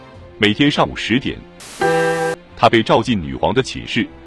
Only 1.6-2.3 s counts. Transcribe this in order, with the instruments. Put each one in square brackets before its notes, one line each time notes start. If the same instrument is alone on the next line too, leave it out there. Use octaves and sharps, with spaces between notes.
[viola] E3 [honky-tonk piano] G4